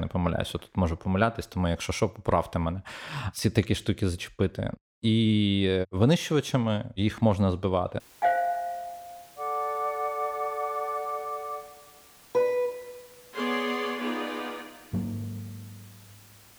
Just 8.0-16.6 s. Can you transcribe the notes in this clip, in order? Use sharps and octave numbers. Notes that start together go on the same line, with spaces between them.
C5 E5 F5 G#5
A4 D5 F#5 D6
B4
B3 G#4 C#5 D5 C6
B3 D#4 F4 G#4 B4 D5
G#2 F#3 A#3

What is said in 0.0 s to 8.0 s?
не помиляюся, тут можу помилятись, тому якщо що, поправте мене, ці такі штуки зачепити. І винищувачами їх можна збивати.